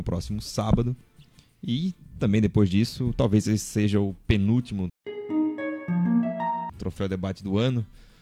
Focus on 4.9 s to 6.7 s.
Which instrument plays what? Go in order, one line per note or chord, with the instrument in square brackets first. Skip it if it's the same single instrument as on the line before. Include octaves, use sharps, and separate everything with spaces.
[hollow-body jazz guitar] G#4
D#4
C#5
F3
A#3
E5
A#5